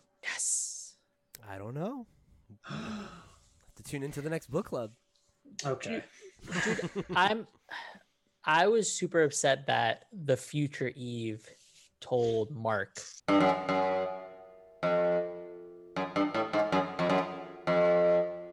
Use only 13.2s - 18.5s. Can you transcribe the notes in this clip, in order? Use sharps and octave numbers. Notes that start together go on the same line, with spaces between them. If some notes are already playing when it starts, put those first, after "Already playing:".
G2
F#2
F#2
F2
F#2
G2
A2
G#2
F#2
F2
F#2
F2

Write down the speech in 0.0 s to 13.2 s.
Yes. I don't know. Have to tune into the next book club. Okay. Dude, I'm I was super upset that the future Eve told Mark